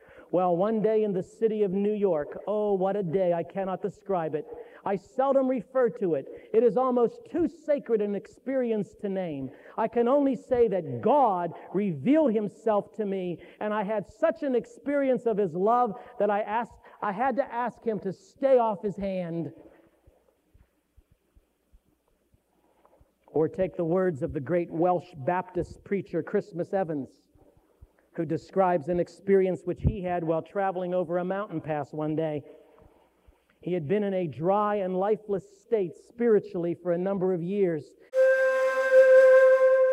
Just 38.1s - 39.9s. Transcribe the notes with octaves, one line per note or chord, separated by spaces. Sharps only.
C5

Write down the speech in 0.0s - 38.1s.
Well, one day in the city of New York, oh, what a day, I cannot describe it. I seldom refer to it. It is almost too sacred an experience to name. I can only say that God revealed himself to me, and I had such an experience of his love that I asked, I had to ask him to stay off his hand. Or take the words of the great Welsh Baptist preacher Christmas Evans who describes an experience which he had while traveling over a mountain pass one day. He had been in a dry and lifeless state spiritually for a number of years